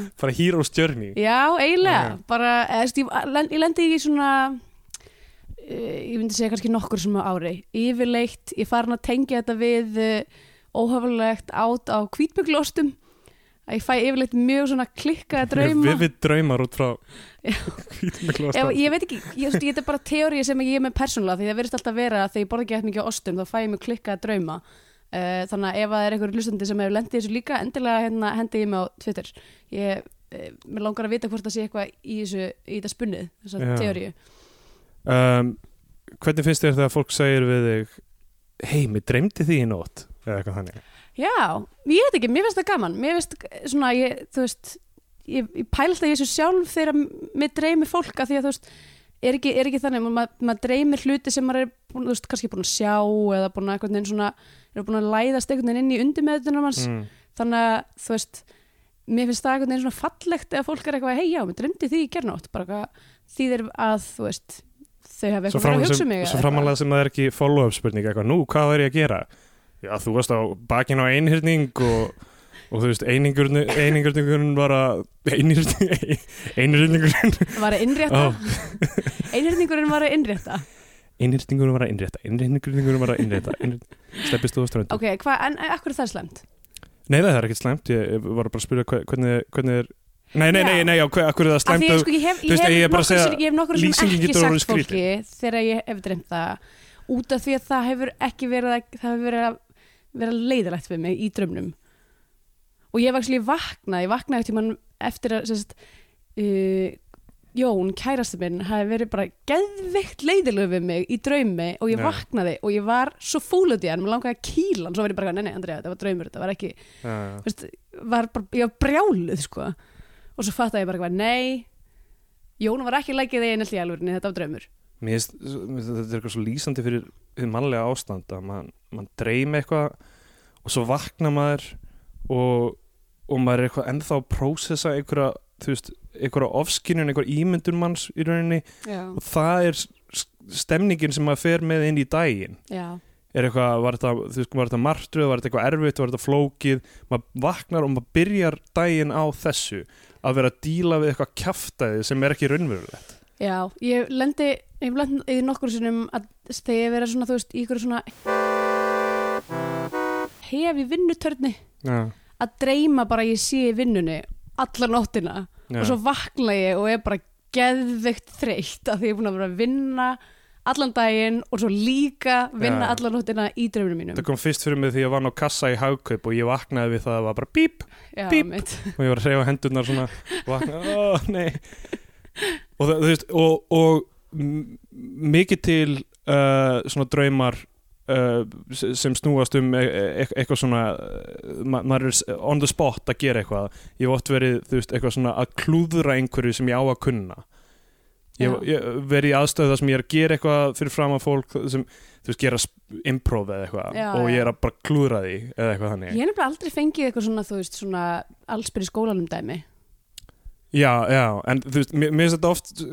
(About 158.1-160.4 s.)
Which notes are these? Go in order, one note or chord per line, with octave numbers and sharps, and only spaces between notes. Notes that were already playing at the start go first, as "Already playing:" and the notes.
A3 G4 B4 C5 D5
C3 E3 E4
D#4 F#4 B4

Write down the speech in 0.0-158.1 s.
Bara Hero's Journey. Já, eiginlega, Já. bara veist, ég, ég lendi í svona eh, ég myndi segja kannski nokkur sem á ári. Yfirleitt, ég farin að tengja þetta við uh, óhafulegt át á hvítbygglostum að ég fæ yfirleitt mjög svona klikkaða drauma. við við draumar út frá Ef, ég veit ekki, ég, ég, þetta er bara teóri sem ég er með persónulega því það verðist alltaf vera að þegar ég borða ekki eftir mikið á ostum þá fæ ég mjög klikkaða drauma. Uh, þannig að ef það er einhver hlustandi sem hefur lendið þessu líka endilega hérna, hendi ég mig á Twitter. Ég mér langar að vita hvort það sé eitthvað í þessu, í þetta spunnið þessar teóriu um, hvernig finnst þér þegar fólk segir við þig hei, mér dreymdi því í nótt eða eitthvað þannig. Já, ég veit ekki, mér finnst það gaman. Mér finnst svona, ég, þú veist ég, ég pælst að ég þessu sjálf þegar mér dreymir fólk að því að þú veist er ekki, er ekki þannig, maður mað dreymir hluti sem maður er búin, þú veist, kannski búin að sjá eða búin að einhvern veginn svona er búin að læðast einhvern veginn inn í undirmeðutunum hans mm. þannig að þú veist mér finnst það einhvern veginn svona fallegt ef fólk er eitthvað, hei já, mér dreymdi því í gernótt bara eitthvað, þýðir að þú veist þau hafa svo eitthvað að hugsa um mig svo eða framalega sem það er ekki follow-up spurning eitthvað, nú, hvað er ég að gera já, þú varst á bakin á einhyrning og, og þú veist, einingurinn var að eitthvað. var að innrétta Ó. einhyrningurinn var að innrétta einhyrningurinn var að innrétta einhyrningurinn var að innrétta steppist þú á ströndu ok, hvað, en akkur er það slemt? nei, það er ekkert slæmt, ég var bara að spyrja hva- hvernig, hvernig er nei, nei, nei, nei, hva- akkur er það að- sko, þú veist, ég er bara að segja, lýsingin ekki getur orðið fólki þegar ég hef dreymt það út af því að það hefur ekki verið að, það hefur verið að vera leiðilegt við mig í drömnum og ég hef actually vaknað ég vaknaði eftir mann eftir að sérst, uh, Jón, kærastu minn hafi verið bara geðveikt leiðilegu við mig í draumi og ég Já. vaknaði og ég var svo fúlut í hann, mér langaði að kýla hann svo verið bara, nei, nei, Andrea, þetta var draumur, þetta var ekki já. veist, var bara, ég var brjáluð sko. og svo fattaði ég bara nei Jón var ekki lækið í alvörinni, þetta var draumur Mér finnst, þetta er eitthvað svo lýsandi fyrir því mannlega ástand að mann man dreymi eitthvað og svo vakna maður og, og maður er eitthvað ennþá að prósessa einhverja, þú veist, einhverja ofskynjun, einhverja ímyndun manns í rauninni já, og það er stemningin sem maður fer með inn í daginn. Já, er eitthvað, var þetta, þú veist, var þetta martruð, var þetta eitthvað erfitt, var þetta flókið? Maður vaknar og maður byrjar daginn á þessu að vera að díla við eitthvað kjaftaði sem er ekki raunverulegt já ég lendi, ég lendi í nokkur sinnum að þegar ég verið svona, þú veist, í ykkur svona